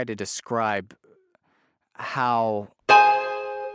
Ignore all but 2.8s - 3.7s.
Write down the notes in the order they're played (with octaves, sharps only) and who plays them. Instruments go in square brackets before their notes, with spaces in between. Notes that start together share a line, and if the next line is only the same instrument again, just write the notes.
[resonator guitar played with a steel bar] G#4 C5 G#5